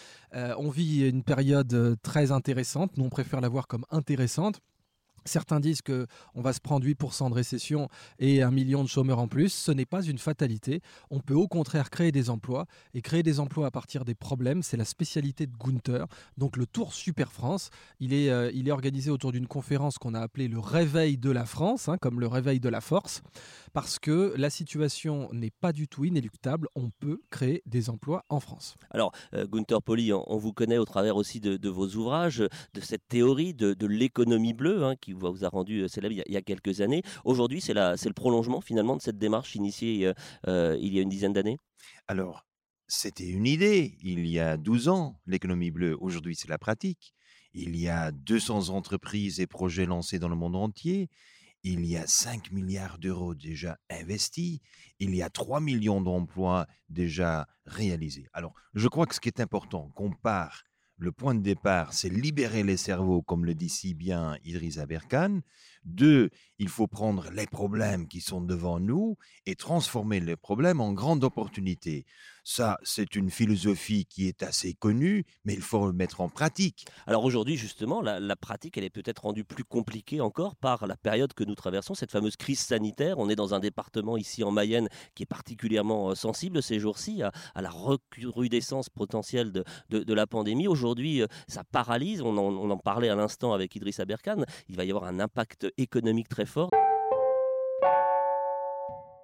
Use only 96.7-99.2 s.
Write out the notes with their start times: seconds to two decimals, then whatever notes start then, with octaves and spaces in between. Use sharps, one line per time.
96.72 A4 G5
97.12 C5
97.82 C#5 F#5 A5